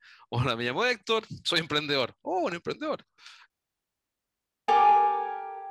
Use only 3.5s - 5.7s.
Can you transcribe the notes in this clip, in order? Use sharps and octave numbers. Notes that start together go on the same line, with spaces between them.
G4 A4 A#4 G#5